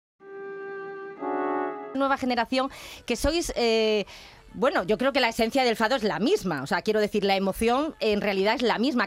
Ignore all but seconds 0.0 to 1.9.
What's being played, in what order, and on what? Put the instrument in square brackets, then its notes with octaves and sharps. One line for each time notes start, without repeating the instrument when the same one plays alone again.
[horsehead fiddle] G4
[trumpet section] C#4 D4 F#4 [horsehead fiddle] G#4 E5